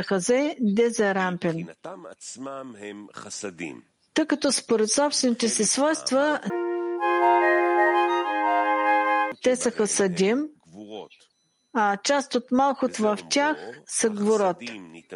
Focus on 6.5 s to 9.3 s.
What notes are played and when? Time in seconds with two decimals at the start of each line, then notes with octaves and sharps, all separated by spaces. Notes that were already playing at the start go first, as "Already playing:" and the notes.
Already playing: F4 A#4
6.99 F4 G#4 C5 G#5 C6
7.20 F5 A#5
7.40 D#5 G#5
7.61 F5
7.76 D#5 G#5
7.85 A#5
7.91 G#5 C6
8.07 A#5 D#6
8.23 D#4 G#4 C5 G#5 C6
8.43 F5 A#5
8.63 G#5 C6
8.76 A#5
8.84 G#5 C6
9.04 G#5 C6